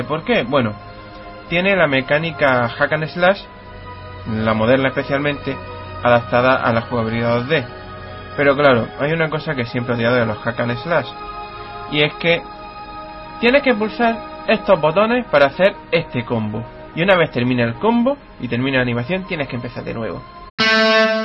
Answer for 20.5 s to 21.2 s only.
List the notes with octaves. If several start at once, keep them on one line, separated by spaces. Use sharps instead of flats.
A3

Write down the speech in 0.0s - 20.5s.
¿Por qué? Bueno, tiene la mecánica hack and slash, la moderna especialmente, adaptada a la jugabilidad 2D. Pero claro, hay una cosa que siempre he odiado de los hack and slash, y es que tienes que pulsar estos botones para hacer este combo. Y una vez termina el combo y termina la animación, tienes que empezar de nuevo.